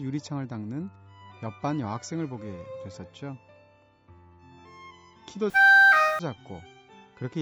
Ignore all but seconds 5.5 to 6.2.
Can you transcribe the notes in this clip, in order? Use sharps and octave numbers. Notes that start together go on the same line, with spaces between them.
G5
D#5